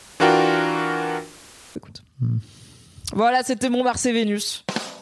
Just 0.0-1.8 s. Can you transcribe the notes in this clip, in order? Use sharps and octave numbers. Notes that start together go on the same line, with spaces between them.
E3 D4 F4 F#4 A#4 G5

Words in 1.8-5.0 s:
Écoute. Hmm. Voilà, c'était mon Mars et Vénus.